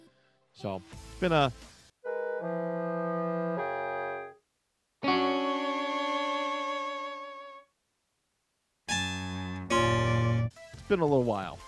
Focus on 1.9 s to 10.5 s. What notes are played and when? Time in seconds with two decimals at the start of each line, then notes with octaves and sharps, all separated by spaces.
2.05 G#3 A#4 B4
2.41 E3 F3
3.57 F#2 C#3 G#4 G5
5.04 C#4 D4 F#4 C#5
8.89 F#2 G#5 A5
9.71 F#1 D#2 A#2 C#4 F4 D5 C6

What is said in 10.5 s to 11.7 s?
Been a little while.